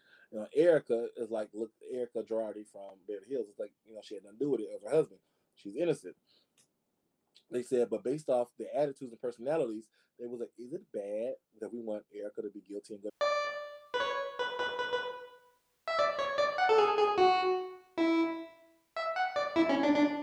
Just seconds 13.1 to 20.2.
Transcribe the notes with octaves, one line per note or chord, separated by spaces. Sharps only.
D5
B4
C#5
B4
B4
B4
B4
E5
D5
C#5
D5
F#5
A4
G#4
G#4
F#4
E4
E5
F#5
D5
E4
C#4
D4
D4